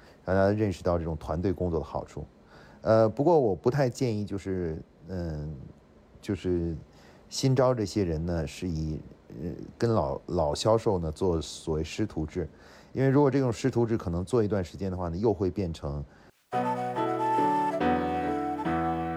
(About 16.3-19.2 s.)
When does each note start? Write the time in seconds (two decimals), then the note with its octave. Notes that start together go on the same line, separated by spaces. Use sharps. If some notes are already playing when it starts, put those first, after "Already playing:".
16.53 B2 F#3 B3 F#5
16.64 A5
16.76 F#5
16.95 B2 A3 E4 A5
17.07 F#5
17.19 A5
17.38 D3 F#3 D4
17.72 E5
17.81 E2 D3 F#3 B3 F#5
18.23 D3 A3 E4
18.58 A5
18.65 E2 E3 B3 E4 F#5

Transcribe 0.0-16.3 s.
让大家认识到这种团队工作的好处。呃，不过我不太建议，就是嗯，就是新招这些人呢，是以呃跟老老销售呢做所谓师徒制，因为如果这种师徒制可能做一段时间的话呢，又会变成。